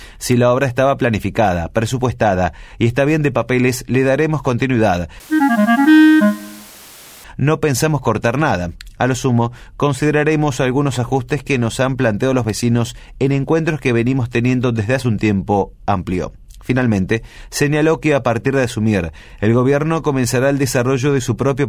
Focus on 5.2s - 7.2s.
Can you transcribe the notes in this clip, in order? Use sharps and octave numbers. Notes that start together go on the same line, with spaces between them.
D#4
C#4
A#3
G#3
A#3
C#4
D#4
G#3